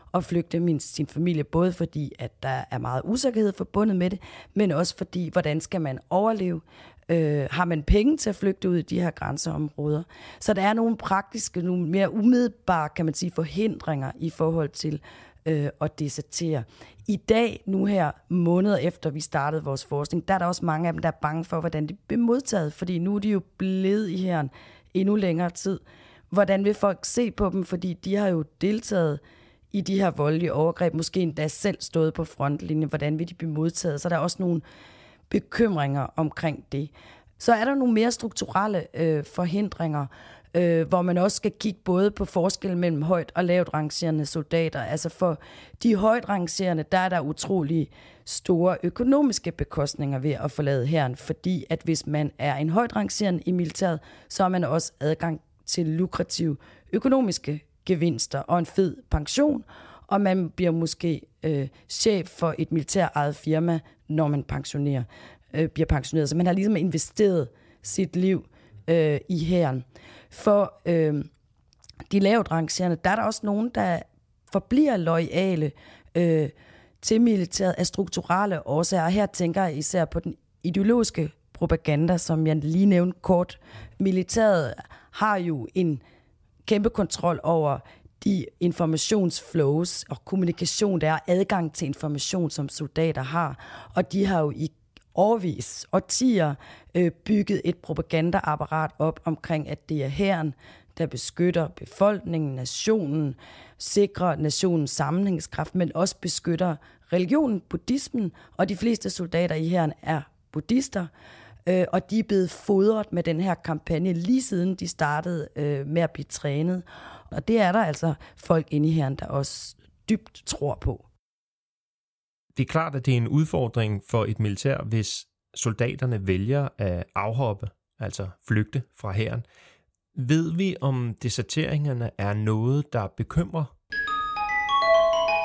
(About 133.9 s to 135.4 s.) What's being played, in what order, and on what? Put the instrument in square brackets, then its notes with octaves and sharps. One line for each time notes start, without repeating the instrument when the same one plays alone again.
[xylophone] G#6
D#6
G#5
B6
C#6
E5
C6
B5
G#5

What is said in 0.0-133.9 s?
at flygte min, sin familie, både fordi, at der er meget usikkerhed forbundet med det, men også fordi, hvordan skal man overleve? Øh, har man penge til at flygte ud i de her grænseområder? Så der er nogle praktiske, nogle mere umiddelbare, kan man sige, forhindringer i forhold til øh, at desertere. I dag, nu her, måneder efter vi startede vores forskning, der er der også mange af dem, der er bange for, hvordan de bliver modtaget, fordi nu er de jo blevet i her endnu længere tid. Hvordan vil folk se på dem, fordi de har jo deltaget i de her voldelige overgreb, måske endda selv stået på frontlinjen, hvordan vil de blive modtaget? Så der er også nogle bekymringer omkring det. Så er der nogle mere strukturelle øh, forhindringer, øh, hvor man også skal kigge både på forskellen mellem højt og lavt rangerende soldater. Altså for de højt rangerende, der er der utrolig store økonomiske bekostninger ved at forlade herren, fordi at hvis man er en højt rangerende i militæret, så har man også adgang til lukrative økonomiske gevinster og en fed pension, og man bliver måske øh, chef for et militær eget firma, når man pensionerer, øh, bliver pensioneret. Så man har ligesom investeret sit liv øh, i hæren. For øh, de lavt rangerende, der er der også nogen, der forbliver lojale øh, til militæret af strukturelle årsager. Her tænker jeg især på den ideologiske propaganda, som jeg lige nævnte kort. Militæret har jo en kæmpe kontrol over de informationsflows og kommunikation, der er adgang til information, som soldater har. Og de har jo i årvis, årtier, øh, bygget et propagandaapparat op omkring, at det er herren, der beskytter befolkningen, nationen, sikrer nationens sammenhængskraft, men også beskytter religionen, buddhismen, og de fleste soldater i herren er buddhister øh, og de er blevet fodret med den her kampagne lige siden de startede øh, med at blive trænet. Og det er der altså folk inde i her, der også dybt tror på. Det er klart, at det er en udfordring for et militær, hvis soldaterne vælger at afhoppe, altså flygte fra hæren. Ved vi, om deserteringerne er noget, der bekymrer